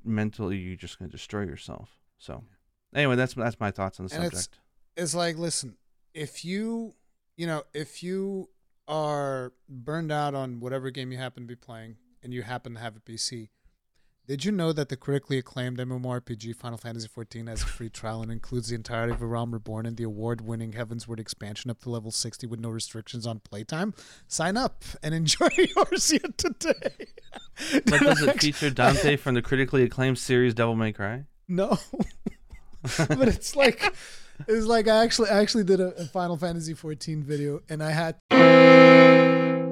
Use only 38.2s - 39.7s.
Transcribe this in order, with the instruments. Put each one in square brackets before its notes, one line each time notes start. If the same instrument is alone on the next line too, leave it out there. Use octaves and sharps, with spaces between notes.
[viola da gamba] E3 C4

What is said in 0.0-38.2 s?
mentally you're just gonna destroy yourself. So anyway, that's that's my thoughts on the And it's- subject. it's like listen if you you know if you are burned out on whatever game you happen to be playing and you happen to have a PC, did you know that the critically acclaimed MMORPG Final Fantasy XIV has a free trial and includes the entirety of A Realm Reborn and the award-winning Heavensward expansion up to level 60 with no restrictions on playtime? Sign up and enjoy yours yet today. But does it feature Dante from the critically acclaimed series Devil May Cry? No, but it's like it's like I actually I actually did a, a Final Fantasy 14 video and I had